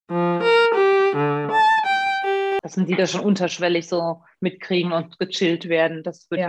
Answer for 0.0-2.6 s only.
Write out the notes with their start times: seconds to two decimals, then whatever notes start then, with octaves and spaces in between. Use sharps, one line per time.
0.11 F3
0.42 A#4
0.74 G4
1.17 D3
1.50 A5
1.86 G5
2.23 G4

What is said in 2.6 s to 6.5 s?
Dass man die da schon unterschwellig so mitkriegen und gechillt werden, das würde ja.